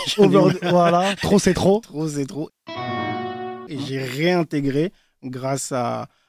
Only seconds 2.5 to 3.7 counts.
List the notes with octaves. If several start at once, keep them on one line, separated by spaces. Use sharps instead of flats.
E4
B2 F#4
A#2
G#2
A#2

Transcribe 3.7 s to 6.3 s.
Et j'ai réintégré, grâce à